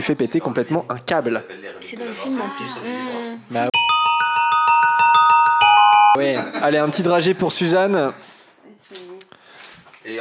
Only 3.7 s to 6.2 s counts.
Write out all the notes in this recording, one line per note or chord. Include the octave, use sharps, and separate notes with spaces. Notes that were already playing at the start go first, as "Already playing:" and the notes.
A#5 D#7 F#7
D#6
A#5
F#6
A#5
D#6
A#5
F#6
A#5
D#6
A#5
F#6
G#5 D#7 F#7
C6
G#5